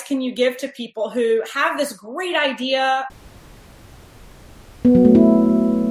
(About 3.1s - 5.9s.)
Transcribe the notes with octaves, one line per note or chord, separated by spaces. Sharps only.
B3
F#3
A3
E4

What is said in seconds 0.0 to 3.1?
can you give to people who have this great idea